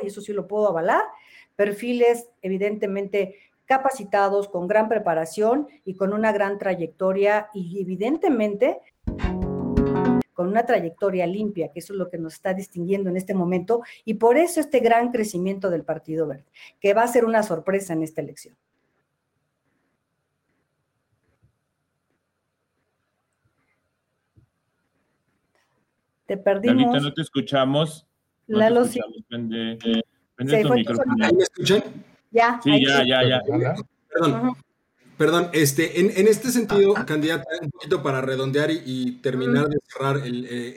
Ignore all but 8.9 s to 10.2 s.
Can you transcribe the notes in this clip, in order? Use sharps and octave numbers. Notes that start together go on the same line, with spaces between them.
F#1 E4
F#3 E4
C#3 D#4
E2
C#3 C#4
B3
F#3 A3
B3